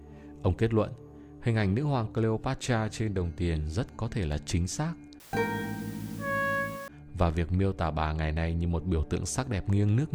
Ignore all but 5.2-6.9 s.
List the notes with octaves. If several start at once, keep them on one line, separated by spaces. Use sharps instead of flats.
A1 G#2 A#3 A#4 G5
C#5